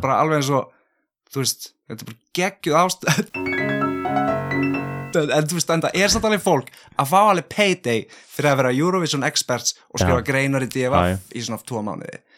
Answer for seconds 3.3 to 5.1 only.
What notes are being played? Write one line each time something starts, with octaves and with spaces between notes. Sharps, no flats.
F#2 E7
C#7
G#6
C#3 G#3 B6
G#6
F#2 E6
C#3 G#3 F#5
F#5
F#1 E5
F#2 C#3 B6
E7
F#1 E7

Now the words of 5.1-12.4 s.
en þú veist, en það er samt alveg fólk að fá alveg payday fyrir að vera Eurovision experts og skrifa Já. greinar í. DFF í svona tvo mánuði.